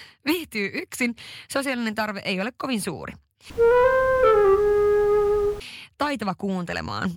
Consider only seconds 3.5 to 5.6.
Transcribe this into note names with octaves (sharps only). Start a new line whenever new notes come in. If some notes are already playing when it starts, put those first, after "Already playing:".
A#4
B4
C5
A4
G#4
G4
G#4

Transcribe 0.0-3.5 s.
Viihtyy yksin, sosiaalinen tarve ei ole kovin suuri.